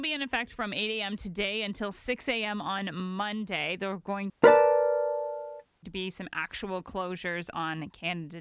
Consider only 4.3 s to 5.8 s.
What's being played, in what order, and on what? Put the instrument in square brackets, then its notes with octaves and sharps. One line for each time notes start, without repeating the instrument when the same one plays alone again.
[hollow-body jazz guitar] A#4 B4 D5 A5